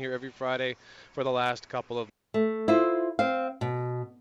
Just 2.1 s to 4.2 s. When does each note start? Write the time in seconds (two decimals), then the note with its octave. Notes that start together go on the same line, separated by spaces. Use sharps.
2.34 A3
2.68 E4 F4 C5
3.19 C4 F5
3.61 B2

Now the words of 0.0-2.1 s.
here every Friday for the last couple of